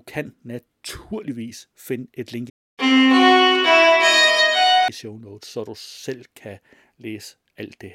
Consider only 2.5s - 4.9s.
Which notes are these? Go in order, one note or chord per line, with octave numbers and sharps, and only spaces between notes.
C4
F#4
E4
D#5
F#5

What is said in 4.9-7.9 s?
i show notes, så du selv kan læse alt det